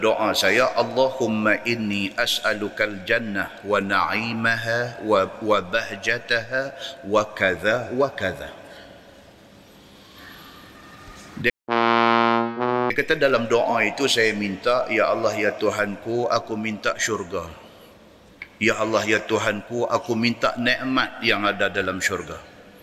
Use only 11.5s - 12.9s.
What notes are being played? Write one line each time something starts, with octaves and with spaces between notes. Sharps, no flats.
A#2
B2